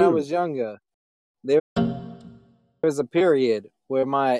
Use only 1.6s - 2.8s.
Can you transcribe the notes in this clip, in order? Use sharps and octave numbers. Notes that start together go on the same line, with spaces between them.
C3 F3 A#3 C#4 F4